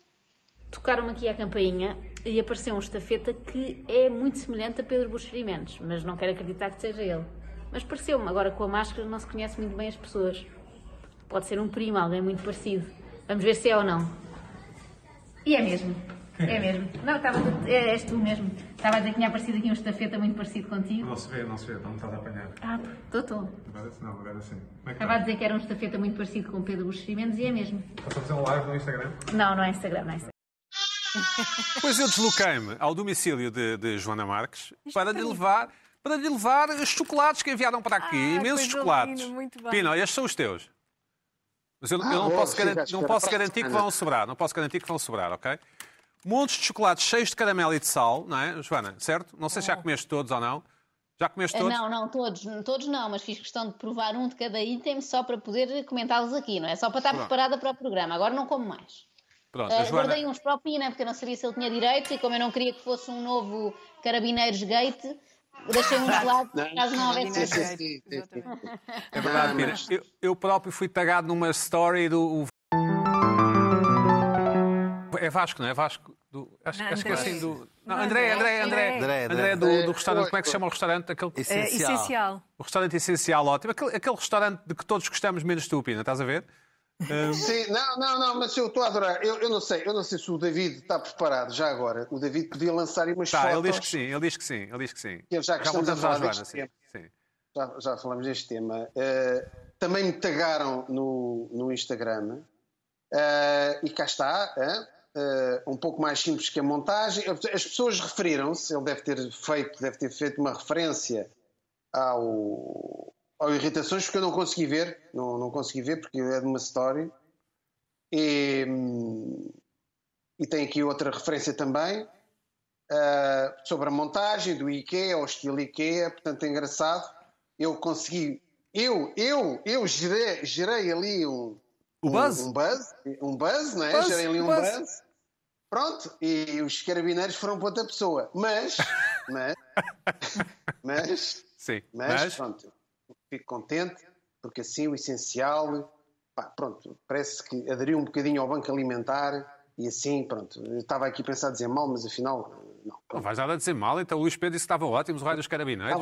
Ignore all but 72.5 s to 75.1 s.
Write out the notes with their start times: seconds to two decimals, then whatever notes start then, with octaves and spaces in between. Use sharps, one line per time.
72.72 E3 A5
72.89 G3
73.05 G3 E6
73.14 D6
73.22 A2 C6
73.38 A2 D6
73.55 G3 D6
73.71 F#3 E6
73.84 B2 D6
73.97 B5
74.05 F#3 A5
74.21 F#3 G5
74.34 F#3 F#5
74.46 E5
74.54 F#3